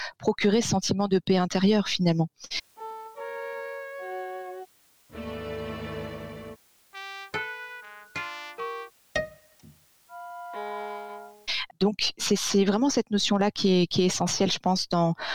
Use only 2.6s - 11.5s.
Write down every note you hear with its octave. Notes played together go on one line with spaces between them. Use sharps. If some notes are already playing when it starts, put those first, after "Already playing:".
A4
A#4 C#5
F#4
G#1 D#2 E3 A3 D5
G4
A4 B4 F#6
G#3
D4 F4
G4 A#4 C#6
D#5
F5 B5 F6
G#3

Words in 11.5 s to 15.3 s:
Donc c'est vraiment cette notion-là qui est, qui est essentielle, je pense, dans,